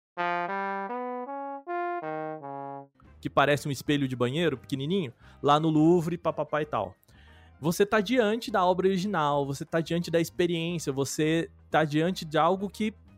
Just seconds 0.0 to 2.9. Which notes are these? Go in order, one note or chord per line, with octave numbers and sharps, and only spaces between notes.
F3
G3
B3
C#4
F4
D#3
C#3